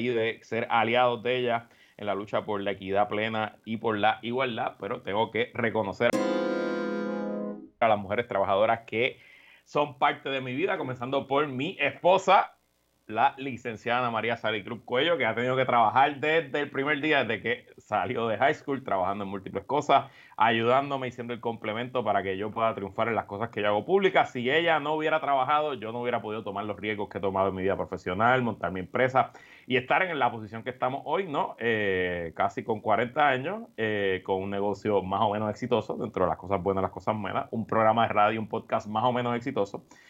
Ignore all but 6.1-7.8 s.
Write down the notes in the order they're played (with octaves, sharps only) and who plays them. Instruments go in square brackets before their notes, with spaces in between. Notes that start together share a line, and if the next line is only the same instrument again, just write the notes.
[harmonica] F3 [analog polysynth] G#3 [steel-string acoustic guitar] B3 C5 [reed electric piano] C4 D#4 E4